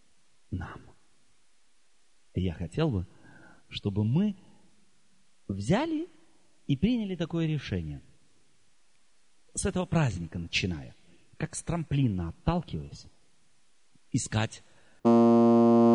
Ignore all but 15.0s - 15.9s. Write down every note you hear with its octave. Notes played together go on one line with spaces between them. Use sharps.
A#2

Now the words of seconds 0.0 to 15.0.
нам. Я хотел бы, чтобы мы взяли и приняли такое решение. С этого праздника начиная, как с трамплина отталкиваясь, искать